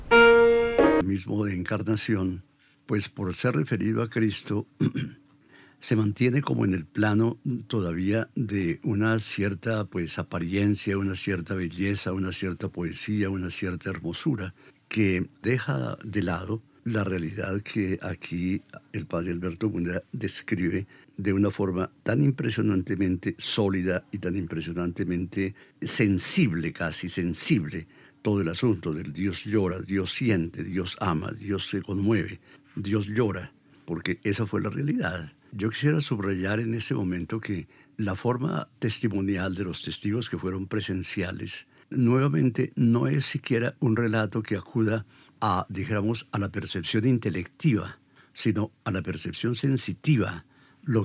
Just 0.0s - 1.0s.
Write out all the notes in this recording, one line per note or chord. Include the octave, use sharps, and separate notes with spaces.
A#3 A#4
C#4
D#4